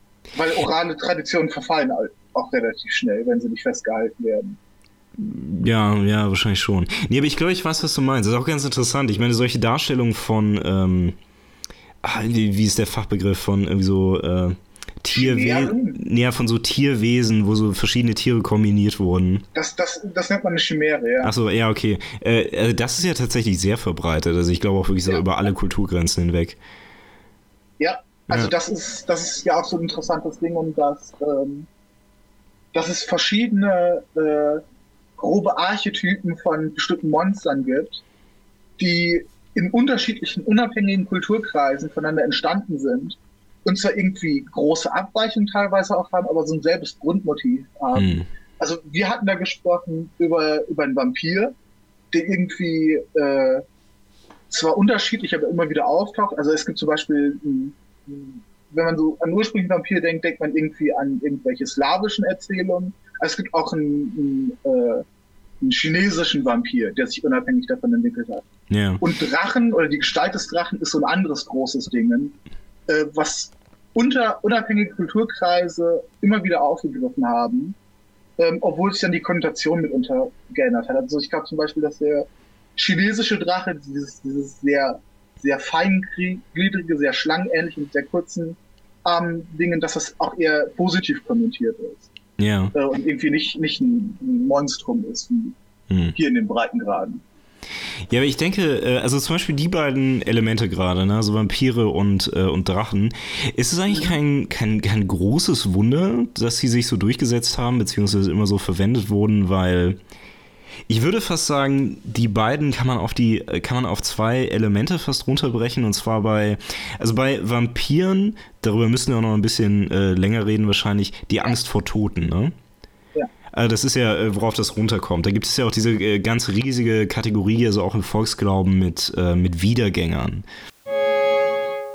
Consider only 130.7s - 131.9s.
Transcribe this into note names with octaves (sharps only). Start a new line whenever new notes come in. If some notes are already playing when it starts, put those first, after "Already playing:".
G#4 C#5